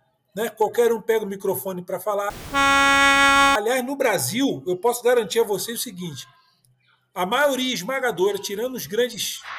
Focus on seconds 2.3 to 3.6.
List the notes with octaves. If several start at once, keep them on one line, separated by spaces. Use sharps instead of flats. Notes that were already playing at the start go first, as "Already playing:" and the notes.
C#4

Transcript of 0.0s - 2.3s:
Né? Qualquer um pega o microfone para falar.